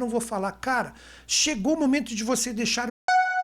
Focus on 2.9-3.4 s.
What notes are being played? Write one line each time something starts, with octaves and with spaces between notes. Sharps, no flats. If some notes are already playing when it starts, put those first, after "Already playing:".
F#5